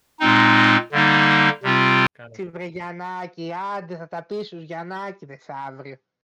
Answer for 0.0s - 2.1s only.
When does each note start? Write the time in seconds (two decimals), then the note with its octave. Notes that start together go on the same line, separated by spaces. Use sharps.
0.20 A#2 G#3 C4 D#4
0.92 D3 G3 A#3 D#4
1.63 C3 G3 C4 F4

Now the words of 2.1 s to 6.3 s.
εντάξει βρε Γιαννάκη, άντε θα τα πεις στους Γιαννάκηδες αύριο,